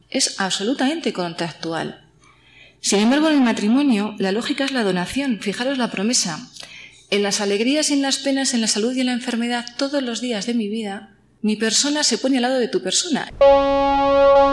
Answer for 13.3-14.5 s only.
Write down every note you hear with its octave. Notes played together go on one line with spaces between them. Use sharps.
C#4
C#4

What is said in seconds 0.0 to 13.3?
Es absolutamente contractual. Sin embargo, en el matrimonio, la lógica es la donación. Fijaros la promesa. En las alegrías y en las penas, en la salud y en la enfermedad, todos los días de mi vida, mi persona se pone al lado de tu persona.